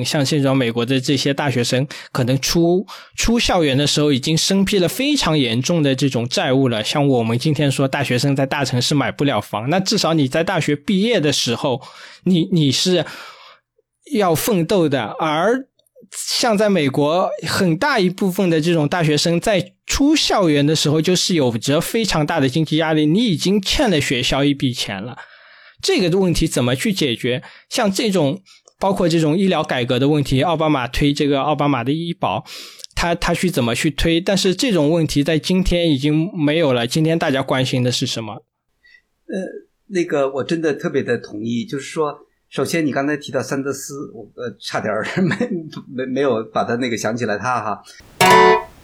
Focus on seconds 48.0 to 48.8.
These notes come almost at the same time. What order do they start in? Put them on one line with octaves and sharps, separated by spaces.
F#3 B4 A3